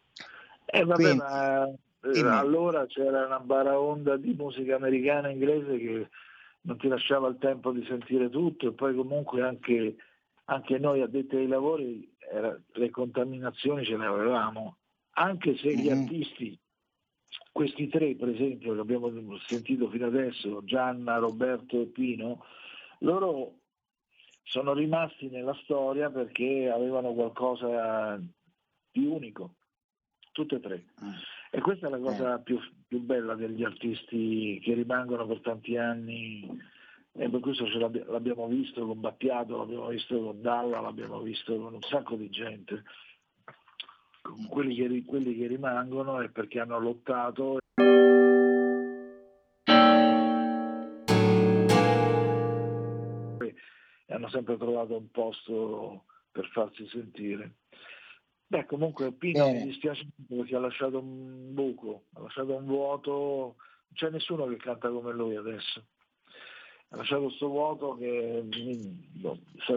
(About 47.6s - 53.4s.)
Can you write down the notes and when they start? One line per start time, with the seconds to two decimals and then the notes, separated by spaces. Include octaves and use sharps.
47.78 B3 G4 D5
49.68 A#3 D#4 A4 C#5 D5 G5
51.08 A2 F#3 D4 D#4
51.69 A#2 E3 G#3 A#3 D4 F#5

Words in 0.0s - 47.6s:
Eh, vabbè, Quindi, ma, eh, allora c'era una baraonda di musica americana e inglese che non ti lasciava il tempo di sentire tutto e poi comunque anche, anche noi addetti ai lavori era, le contaminazioni ce le avevamo, anche se gli mm-hmm. artisti, questi tre per esempio che abbiamo sentito fino adesso, Gianna, Roberto e Pino, loro sono rimasti nella storia perché avevano qualcosa di unico, tutte e tre. Mm. E questa è la cosa eh. più, più, bella degli artisti che rimangono per tanti anni e per questo ce l'abbi- l'abbiamo visto con Battiato, l'abbiamo visto con Dalla, l'abbiamo visto con un sacco di gente. Quelli che, quelli che rimangono è perché hanno lottato